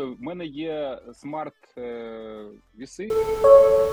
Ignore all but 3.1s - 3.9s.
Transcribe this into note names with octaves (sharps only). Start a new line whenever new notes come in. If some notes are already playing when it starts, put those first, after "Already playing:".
Already playing: A4
C#5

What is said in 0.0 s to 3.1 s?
В мене є смарт-віси.